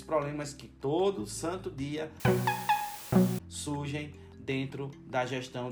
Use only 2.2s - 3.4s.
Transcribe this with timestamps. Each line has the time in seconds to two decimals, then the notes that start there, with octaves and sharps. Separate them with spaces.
2.25 B2 F#3 F#5
2.47 G#5
2.69 G#5
3.12 B2 F#3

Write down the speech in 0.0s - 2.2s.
problemas que todo santo dia